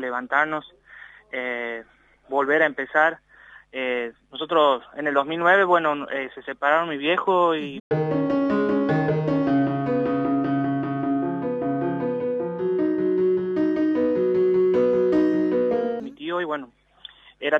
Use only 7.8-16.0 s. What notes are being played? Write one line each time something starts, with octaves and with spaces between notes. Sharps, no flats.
D#3
C#4
C#4
G#3
C#4
D#3
D#3
C#4
C#3
C#3
B3
C#3
C#3
C#3
C#3
C#3
C#3
F3
B3
C#3
F3
B3
B3
F3
F#3
D#4
F#3
F#3
F#3
D#4
D#4
B3
F#3
F#3
F#3
B3
F#3
D#4
F#3
B3
A#3